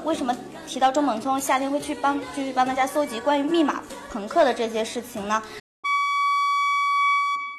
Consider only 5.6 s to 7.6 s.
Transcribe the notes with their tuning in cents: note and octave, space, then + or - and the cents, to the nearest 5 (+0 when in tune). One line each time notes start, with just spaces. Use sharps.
C#6 +45